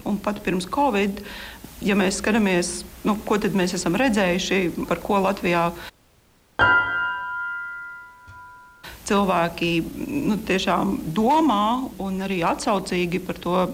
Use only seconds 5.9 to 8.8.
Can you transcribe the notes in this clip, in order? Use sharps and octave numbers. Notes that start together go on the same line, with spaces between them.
B5 F6 G6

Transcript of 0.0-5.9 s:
Un pat pirms Covid ja mēs skatāmies, nu, ko mēs esam redzējuši, par ko Latvijā